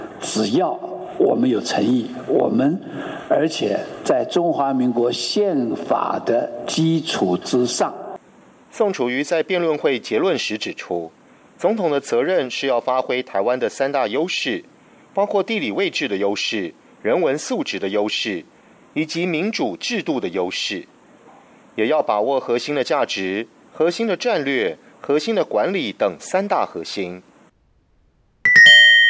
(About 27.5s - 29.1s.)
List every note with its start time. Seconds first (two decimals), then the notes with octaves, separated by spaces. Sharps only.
28.45 B6
28.56 A#6
28.66 G7